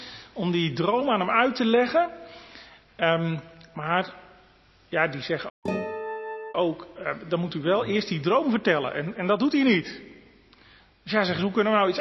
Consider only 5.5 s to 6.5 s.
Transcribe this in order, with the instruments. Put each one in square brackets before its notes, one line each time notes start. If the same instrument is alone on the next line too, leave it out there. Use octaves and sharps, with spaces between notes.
[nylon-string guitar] A4 D#5 [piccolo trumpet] A5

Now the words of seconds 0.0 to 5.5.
om die droom aan hem uit te leggen. Um, maar ja, die zeggen